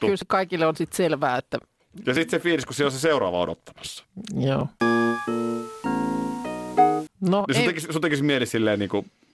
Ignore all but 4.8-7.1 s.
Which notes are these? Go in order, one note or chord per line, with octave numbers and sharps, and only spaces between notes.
A#2 G#5 D6 G#6
A#2 A4
A1 B3 A#5
B1 D#5
D#3 G#4 F#5